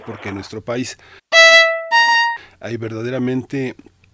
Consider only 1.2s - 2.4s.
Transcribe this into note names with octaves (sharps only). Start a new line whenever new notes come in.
E5
A#5